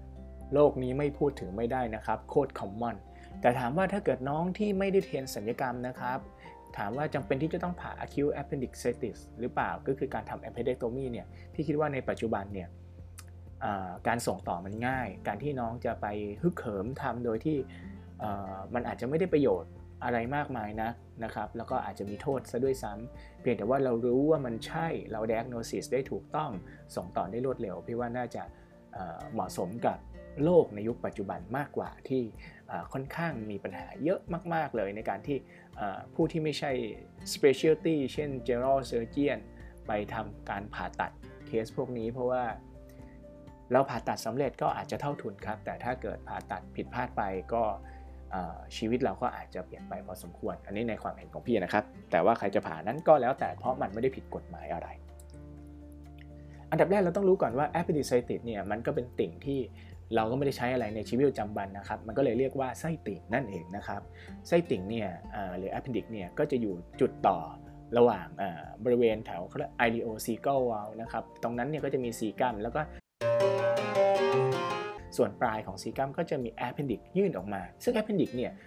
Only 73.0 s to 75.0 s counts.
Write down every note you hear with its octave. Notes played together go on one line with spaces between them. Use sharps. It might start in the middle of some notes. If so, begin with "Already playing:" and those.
A#2
G3 C#4
A#2
G#3 C4 F4
G3
A#3 C#4 G4
C3
F3 A#3 F4
G#3